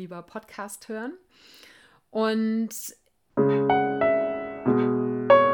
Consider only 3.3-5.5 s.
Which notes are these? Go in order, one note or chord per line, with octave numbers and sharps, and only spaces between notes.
C#3 G#3
F#5
E5
B2 G#3
C#5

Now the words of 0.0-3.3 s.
lieber Podcast hören. Und